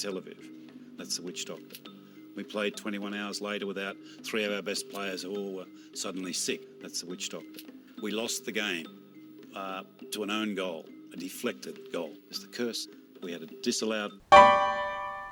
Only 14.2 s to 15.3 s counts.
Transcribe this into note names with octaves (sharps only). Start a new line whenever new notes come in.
D5 G5 B5 C#6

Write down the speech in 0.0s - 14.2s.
Tel Aviv. That's the witch doctor. We played 21 hours later without three of our best players who all were suddenly sick. That's the witch doctor. We lost the game uh, to an own goal, a deflected goal. It's the curse. We had a disallowed